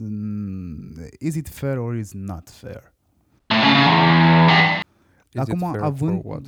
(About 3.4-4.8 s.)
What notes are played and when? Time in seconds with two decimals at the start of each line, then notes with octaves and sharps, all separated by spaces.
3.51 A2
3.63 C#3
3.75 C#3
3.86 E2
4.48 G2